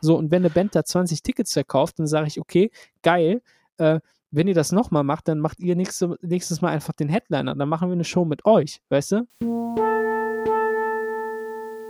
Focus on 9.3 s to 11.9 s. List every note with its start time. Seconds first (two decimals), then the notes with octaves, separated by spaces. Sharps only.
9.41 A#3
9.77 A4
10.46 A4